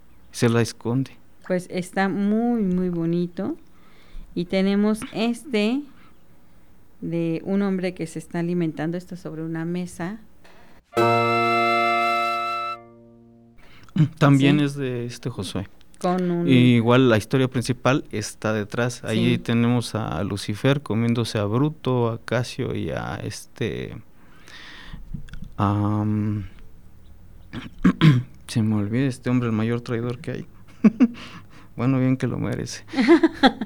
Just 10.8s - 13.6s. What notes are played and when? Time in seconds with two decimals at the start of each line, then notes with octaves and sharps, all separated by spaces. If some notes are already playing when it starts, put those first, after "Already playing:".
10.97 A#2 A#3 D5 F5 E6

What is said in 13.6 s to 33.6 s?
También es de este Josué igual la historia principal está detrás. Ahí tenemos a Lucifer comiéndose a Bruto, a Casio y a este... se me olvida este hombre, el mayor traidor que hay. bueno, bien que lo merece.